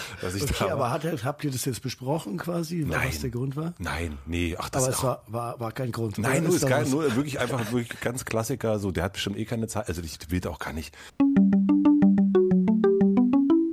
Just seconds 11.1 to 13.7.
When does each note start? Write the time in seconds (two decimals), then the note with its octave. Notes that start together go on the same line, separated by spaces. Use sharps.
11.20 C#4
11.36 G3
11.53 G3
11.69 D4
11.85 D4
12.02 G3
12.18 G3
12.35 F#4
12.51 F#3
12.68 A3
12.84 G4
13.01 G3
13.17 B3
13.33 C#4
13.50 E4